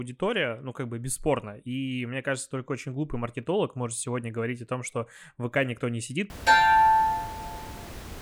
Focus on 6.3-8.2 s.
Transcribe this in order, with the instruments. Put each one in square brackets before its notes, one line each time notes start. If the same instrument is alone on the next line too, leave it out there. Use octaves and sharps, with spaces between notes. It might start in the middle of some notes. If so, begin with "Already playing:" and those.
[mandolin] F5 G5 A5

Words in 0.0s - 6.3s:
аудитория, ну, как бы бесспорно, и мне кажется, только очень глупый маркетолог может сегодня говорить о том, что в ВК никто не сидит,